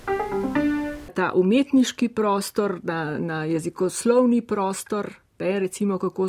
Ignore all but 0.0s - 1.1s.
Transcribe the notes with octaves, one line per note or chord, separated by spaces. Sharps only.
G4
G#4
G3
C4
D4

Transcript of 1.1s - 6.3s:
ta umetniški prostor, na, na jezikoslovni prostor, ne, recimo kako